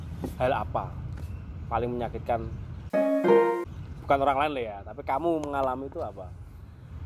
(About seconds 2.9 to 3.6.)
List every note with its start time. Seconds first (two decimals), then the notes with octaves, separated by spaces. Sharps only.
2.93 C#4 D#5
3.24 F4 A#4 C5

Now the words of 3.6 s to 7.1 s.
bukan orang lain lah ya, tapi kamu mengalami itu apa?